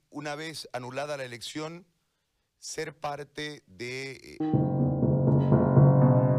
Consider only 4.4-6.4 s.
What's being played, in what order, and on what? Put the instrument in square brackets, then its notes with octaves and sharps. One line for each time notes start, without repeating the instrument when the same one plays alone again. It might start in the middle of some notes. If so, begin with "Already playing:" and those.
Already playing: [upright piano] D#3
F#1
E2
F#1
F#1
F#1
F#1
B2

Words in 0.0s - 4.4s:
una vez anulada la elección, ser parte de eh,